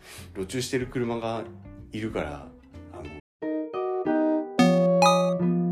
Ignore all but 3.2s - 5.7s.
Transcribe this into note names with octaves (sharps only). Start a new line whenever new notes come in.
D#4 A#4
F#4 D#5 D6
B3 D#4 G4 F#5
F3 B3 C#5
D#5 G#5 B5 D6 D#6
F3 B3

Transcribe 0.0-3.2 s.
路中してる車がいるからあの